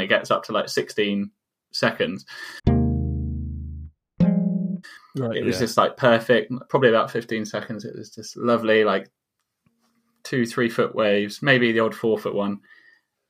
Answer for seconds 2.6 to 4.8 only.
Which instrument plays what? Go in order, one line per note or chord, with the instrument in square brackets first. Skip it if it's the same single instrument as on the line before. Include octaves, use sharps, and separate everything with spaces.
[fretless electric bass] D#2 C3 G#3 A#3
F3 G3 G#3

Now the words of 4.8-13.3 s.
Right, it was yeah. just like perfect, probably about 15 seconds. It was just lovely, like two, three foot waves, maybe the odd four foot one.